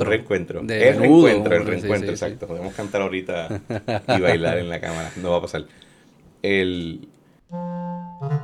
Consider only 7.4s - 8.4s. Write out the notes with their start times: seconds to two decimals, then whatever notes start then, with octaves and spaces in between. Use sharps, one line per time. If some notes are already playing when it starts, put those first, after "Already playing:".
7.52 F3
8.21 C#3
8.29 D3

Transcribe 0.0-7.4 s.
Eh, un reencuentro. De el reencuentro, el reencuentro, sí, sí. exacto. Podemos cantar ahorita y bailar en la cámara. No va a pasar. El,